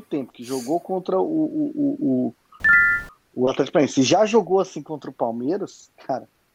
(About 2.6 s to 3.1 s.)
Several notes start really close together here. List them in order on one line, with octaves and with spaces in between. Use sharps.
A6 F6 B6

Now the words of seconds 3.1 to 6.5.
o Atlético Paranaense, já jogou assim contra o Palmeiras, cara,